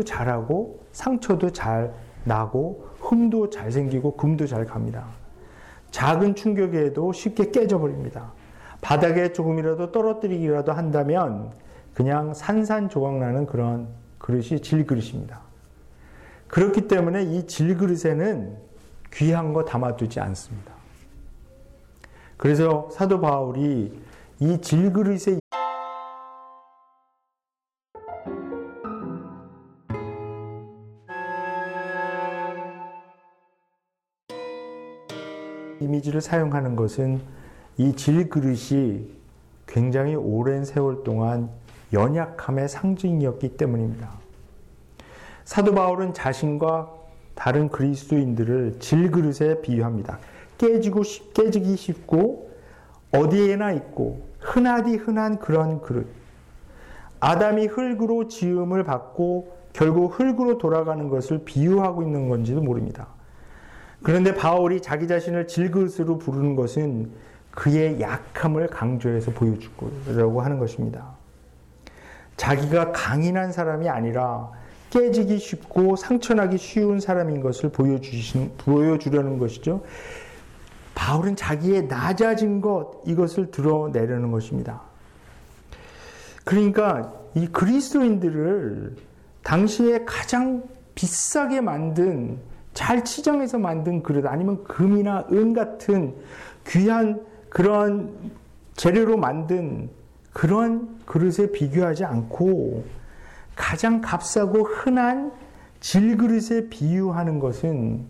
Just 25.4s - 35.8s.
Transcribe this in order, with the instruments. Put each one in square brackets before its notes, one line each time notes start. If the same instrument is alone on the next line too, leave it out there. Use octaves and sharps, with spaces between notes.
[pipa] C4 F5 A5
[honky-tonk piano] A4
E5 F5
G3 C#4 F4
A#4
A3 D#6 E6
F#2 C3 E3
[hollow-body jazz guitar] A2 G#4
[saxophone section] F3 F#3 [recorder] A5 [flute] G#6
[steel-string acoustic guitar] D#2 B4
D#3 G3